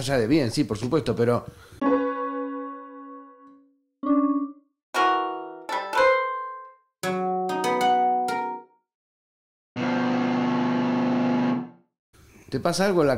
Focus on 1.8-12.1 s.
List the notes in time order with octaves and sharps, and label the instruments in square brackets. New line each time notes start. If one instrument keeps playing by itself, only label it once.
[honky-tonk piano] C#4 B4
[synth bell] C#4 D4
[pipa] E3 F#4 A#4
G3 A4
A4 B4 C5
[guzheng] F#3
D#4
B3
F#5
A#4
[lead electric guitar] B2 F3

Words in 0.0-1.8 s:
allá de bien, sí, por supuesto, pero